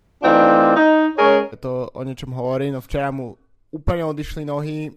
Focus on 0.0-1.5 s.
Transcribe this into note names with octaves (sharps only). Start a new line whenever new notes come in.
E3 A3 C4 D4 D#4 F4
D#4
G#3 C#4 G#4 A#4 C#5